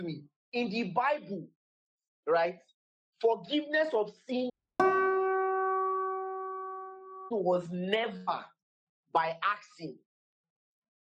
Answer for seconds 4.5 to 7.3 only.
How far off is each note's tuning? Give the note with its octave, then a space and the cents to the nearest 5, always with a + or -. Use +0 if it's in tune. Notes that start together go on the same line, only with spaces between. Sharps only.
F#4 +45